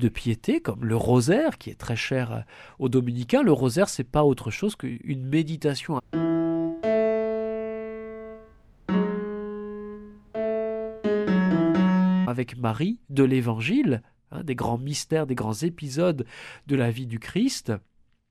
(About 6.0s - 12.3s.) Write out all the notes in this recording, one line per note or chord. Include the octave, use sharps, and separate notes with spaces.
E3
A3
F#3
G#3
A3
G#3
F#3
E3
F#3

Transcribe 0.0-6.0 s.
de piété comme le rosaire qui est très cher euh, aux dominicains. Le rosaire, c'est pas autre chose qu'une méditation